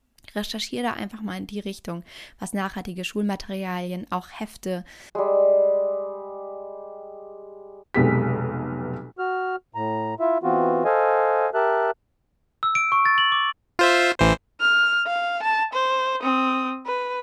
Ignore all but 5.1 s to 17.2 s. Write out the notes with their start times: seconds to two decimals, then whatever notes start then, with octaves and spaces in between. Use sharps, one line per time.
5.15 G3 G#3
7.94 F1 B1 G#3 B3 G4 B6
9.19 F#4 F6
9.75 A2 A#5
10.20 E4 F4 E5
10.43 E3 B3 C4 F4 F#4
10.85 A4 C5 D#5 F5 G#5
11.54 G4 A#4 E5 A5 F#6
12.63 E6
12.75 D7
12.92 C#6
13.05 A6
13.18 F#7
13.32 D6
13.79 F4 C5 E5
14.20 A1 E3 C5
14.60 F6
15.06 F5
15.43 A5
15.74 C5
16.22 C4 D#6
16.86 B4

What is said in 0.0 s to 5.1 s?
recherchiere da einfach mal in die Richtung, was nachhaltige Schulmaterialien, auch Hefte